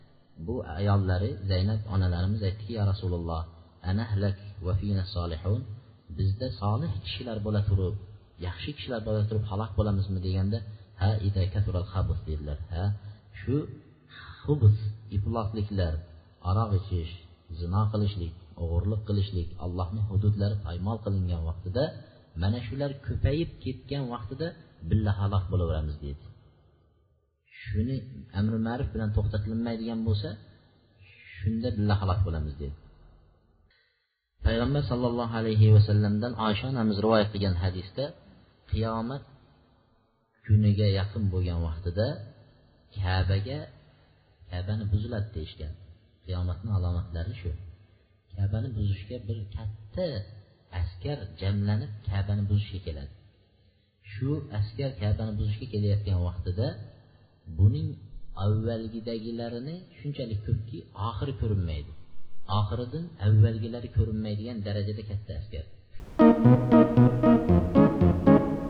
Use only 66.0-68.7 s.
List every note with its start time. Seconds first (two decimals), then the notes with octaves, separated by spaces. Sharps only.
66.19 A#3 D#4
66.45 B2
66.72 A#3 D#4
66.97 B2
67.23 A#3 D#4
67.49 F2
67.75 D#3 G#3 C#4
68.01 F2
68.27 D#3 G#3 C#4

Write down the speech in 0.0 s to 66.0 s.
bu ayollari zaynab onalarimiz aytdiki ya rasululloh anahlak va fina solihun bizda solih kishilar bo'la turib yaxshi kishilar bo'la turib halok bo'lamizmi? deganda ha ida habus dedilar. Ha shu hubus iflosliklar aroq ichish zino qilishlik o'g'irlik qilishlik allohning hududlari paymol qilingan vaqtida mana shular ko'payib ketgan vaqtida billa halok bo'laveramiz deydi. Shuni amri ma'ruf bilan to'xtatilmaydigan bo'lsa shunda billa halok bo'lamiz dedi payg'ambar sollallohu alayhi vasallamdan oysha onamiz rivoyat qilgan hadisda qiyomat kuniga yaqin bo'lgan vaqtida kabaga kabani buziladi deyishgan. Qiyomatni alomatlari shu. Kabani buzishga bir katta askar jamlanib kabani buzishga keladi. Shu askar kabani buzishga kelayotgan vaqtida buning avvalgidagilarini shunchalik ko'pki oxiri ko'rinmaydi. Oxiridan avvalgilari ko'rinmaydigan darajada katta askar.